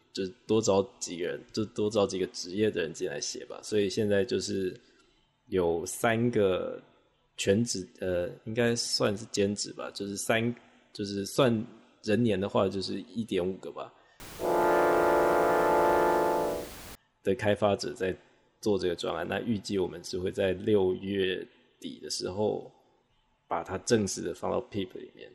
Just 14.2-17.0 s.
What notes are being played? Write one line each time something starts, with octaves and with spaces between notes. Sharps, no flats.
B1 A#2 E3 F3 D4 A4